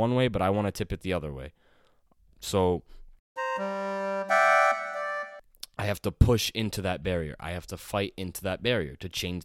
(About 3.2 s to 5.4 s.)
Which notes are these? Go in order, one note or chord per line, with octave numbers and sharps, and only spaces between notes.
C5 A#5
G3
D5 E5 F#5 G5
D5